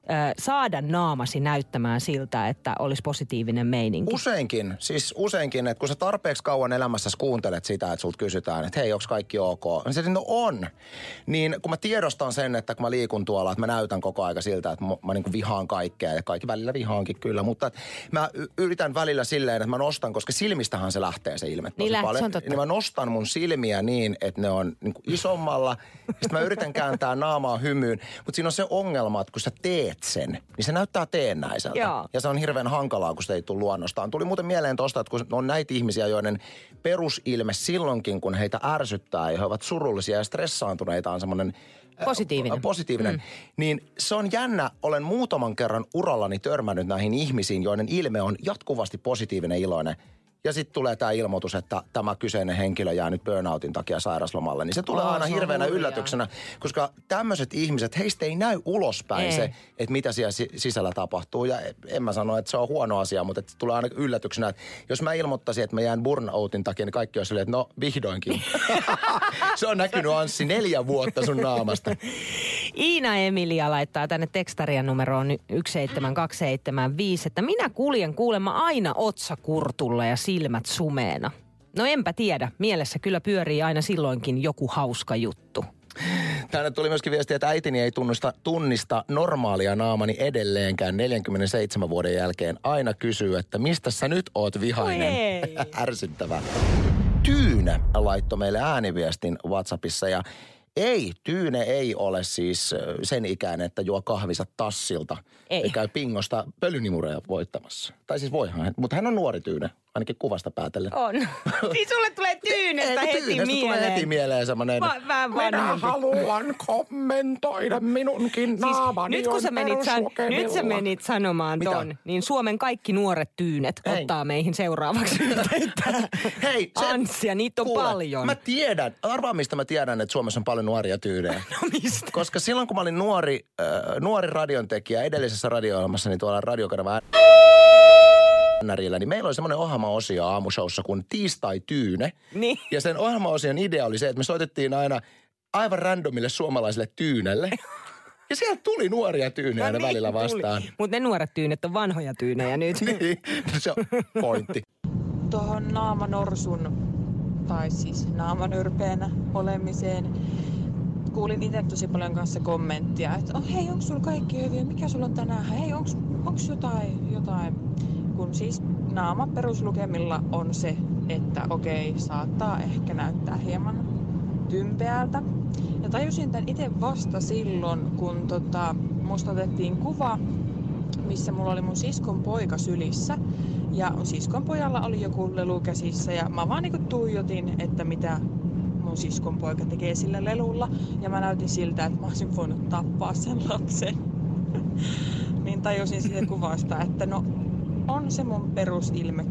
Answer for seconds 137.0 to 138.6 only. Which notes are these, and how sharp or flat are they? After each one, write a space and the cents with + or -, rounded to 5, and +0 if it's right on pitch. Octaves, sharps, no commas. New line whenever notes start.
E5 -25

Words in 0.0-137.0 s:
saada naamasi näyttämään siltä, että olisi positiivinen meininki. Useinkin, siis useinkin, että kun sä tarpeeksi kauan elämässä kuuntelet sitä, että sulta kysytään, että hei, onko kaikki ok? Niin se no on. Niin kun mä tiedostan sen, että kun mä liikun tuolla, että mä näytän koko aika siltä, että mä, mä niin vihaan kaikkea ja kaikki välillä vihaankin kyllä, mutta mä yritän välillä silleen, että mä nostan, koska silmistähän se lähtee se ilme tosi Niin paljon. se on totta. Niin mä nostan mun silmiä niin, että ne on niin isommalla. Sitten mä yritän kääntää naamaa hymyyn, mutta siinä on se ongelma, että kun sä teet sen, niin se näyttää teennäiseltä. Joo. Ja se on hirveän hankalaa, kun se ei tule luonnostaan. Tuli muuten mieleen tosta, että kun on näitä ihmisiä, joiden perusilme silloinkin, kun heitä ärsyttää ja he ovat surullisia ja stressaantuneita, on semmoinen äh, Positiivinen. positiivinen. Mm. Niin se on jännä. Olen muutaman kerran urallani törmännyt näihin ihmisiin, joiden ilme on jatkuvasti positiivinen iloinen. Ja sitten tulee tämä ilmoitus, että tämä kyseinen henkilö jää nyt burnoutin takia sairauslomalle. Niin se tulee Oo, aina se hirveänä hurjaa. yllätyksenä, koska tämmöiset ihmiset, heistä ei näy ulospäin Ei. se, että mitä siellä si- sisällä tapahtuu. Ja en mä sano, että se on huono asia, mutta että se tulee aina yllätyksenä, että jos mä ilmoittaisin, että mä jään burnoutin takia, niin kaikki olisi silleen, että no vihdoinkin. se on näkynyt Anssi neljä vuotta sun naamasta. Iina Emilia laittaa tänne tekstarian numeroon 17275, että minä kuljen kuulemma aina otsakurtulla ja silmät sumeena. No enpä tiedä, mielessä kyllä pyörii aina silloinkin joku hauska juttu. Tänne tuli myöskin viesti, että äitini ei tunnista, tunnista normaalia naamani edelleenkään 47 vuoden jälkeen. Aina kysyy, että mistä sä nyt oot vihainen. Ärsyttävää. Tyyne laittoi meille ääniviestin WhatsAppissa ja ei, Tyyne ei ole siis sen ikäinen, että juo kahvisa tassilta. Ei. Ja käy pingosta pölynimureja voittamassa. Tai siis voihan, mutta hän on nuori Tyyne, ainakin kuvasta päätellen. On. niin sulle tulee tyynestä Ei, kun heti Tyynestä mieleen. tulee heti mieleen semmoinen... Va- vähän Minä haluan kommentoida minunkin Siis naamani nyt kun sä menit, san, nyt sä menit sanomaan Mitä? ton, niin Suomen kaikki nuoret tyynet Hei. ottaa meihin seuraavaksi yhteyttä. Hei, se, Anssia, niitä on kuule, paljon. Mä tiedän, arvaa mistä mä tiedän, että Suomessa on paljon nuoria tyynejä. No mistä? Koska silloin kun mä olin nuori, äh, nuori radiontekijä edellisessä radio-ohjelmassa, niin tuolla radiokanava